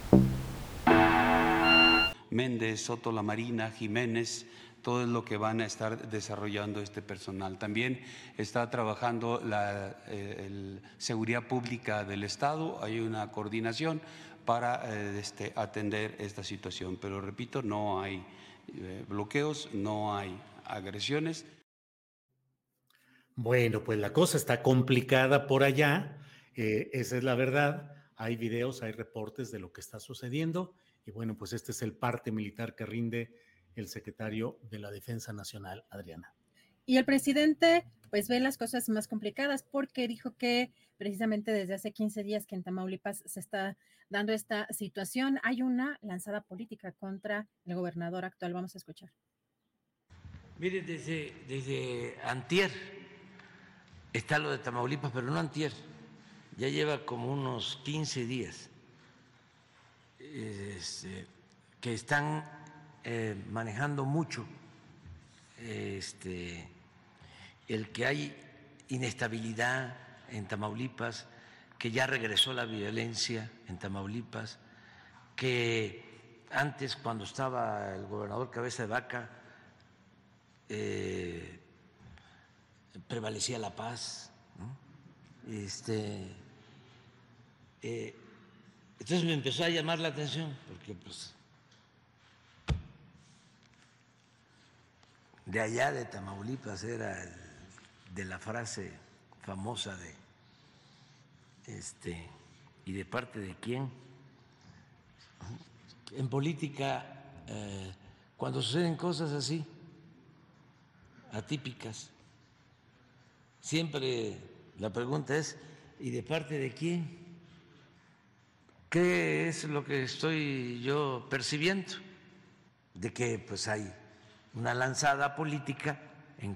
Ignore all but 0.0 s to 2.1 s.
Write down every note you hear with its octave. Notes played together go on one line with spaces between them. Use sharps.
C2
E2 A2
F6